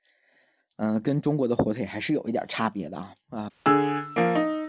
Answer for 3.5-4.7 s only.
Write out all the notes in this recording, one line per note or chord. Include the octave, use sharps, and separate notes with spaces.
D3 G#4 E6
F3 A#3
D#4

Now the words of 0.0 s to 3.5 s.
嗯，跟中国的火腿还是有一点差别的啊啊！